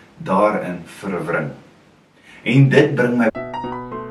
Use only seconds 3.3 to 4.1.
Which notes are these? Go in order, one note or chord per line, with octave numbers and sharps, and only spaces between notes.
B2 E5
A#5
B2
B5
A3 C6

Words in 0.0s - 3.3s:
daarin verwring. En dit bring my